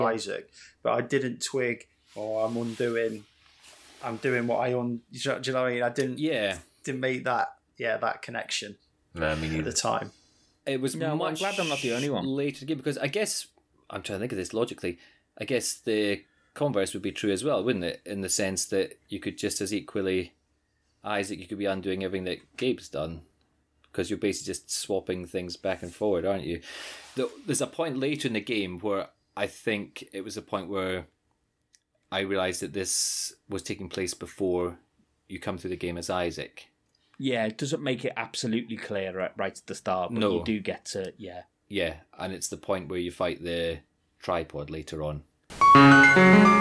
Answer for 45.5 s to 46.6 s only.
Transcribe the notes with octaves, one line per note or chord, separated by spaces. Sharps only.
C#6
C#3
F#6
C7
F#3
G#3
D6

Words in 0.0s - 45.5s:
Isaac, but I didn't twig. Or I'm undoing. I'm doing what I on. Do you know do you know what I mean? I didn't Yeah. didn't make that yeah that connection Nah, me at the time. It was No, I'm much glad I'm not the only one. later to game because I guess I'm trying to think of this logically. I guess the converse would be true as well, wouldn't it? In the sense that you could just as equally, Isaac, you could be undoing everything that Gabe's done because you're basically just swapping things back and forward, aren't you? There's a point later in the game where I think it was a point where I realised that this was taking place before you come through the game as Isaac. Yeah, it doesn't make it absolutely clear right, right at the start, but No. you do get to, yeah. Yeah, and it's the point where you fight the tripod later on.